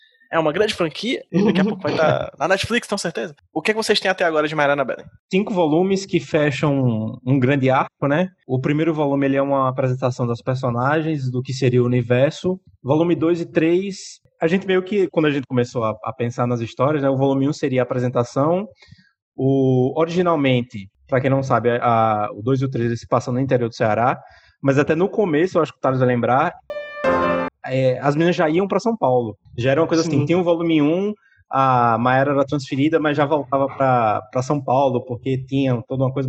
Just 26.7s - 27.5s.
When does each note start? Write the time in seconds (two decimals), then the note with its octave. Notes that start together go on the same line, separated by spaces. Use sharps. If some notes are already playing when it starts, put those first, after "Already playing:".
Already playing: D5
27.04 F1 F2 F3 C5
27.22 D5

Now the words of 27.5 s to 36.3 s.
é, as meninas já iam para São Paulo. Já era uma coisa assim, Sim. assim, tinha o volume 1, a Maera era transferida, mas já voltava para São Paulo, porque tinha toda uma coisa,